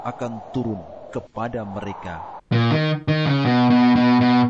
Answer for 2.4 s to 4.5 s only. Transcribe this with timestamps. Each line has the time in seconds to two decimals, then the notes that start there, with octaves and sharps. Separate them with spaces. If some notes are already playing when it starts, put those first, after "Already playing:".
2.52 A#2
2.71 D#3
3.08 D#3
3.27 C#3
3.45 B2
3.70 B2
3.96 B2
4.21 B2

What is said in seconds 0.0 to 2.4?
akan turun kepada mereka